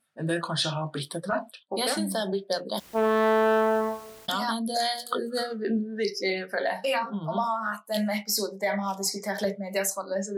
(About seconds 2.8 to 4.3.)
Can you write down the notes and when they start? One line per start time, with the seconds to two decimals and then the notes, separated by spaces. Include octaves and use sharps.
2.96 A3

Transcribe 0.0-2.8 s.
enn det kanskje har blitt etter hvert. Okay? Jeg syns det har blitt bedre.